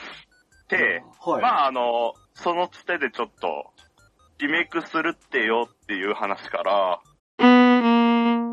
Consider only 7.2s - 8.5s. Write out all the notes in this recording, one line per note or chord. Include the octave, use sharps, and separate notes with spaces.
B3
A#3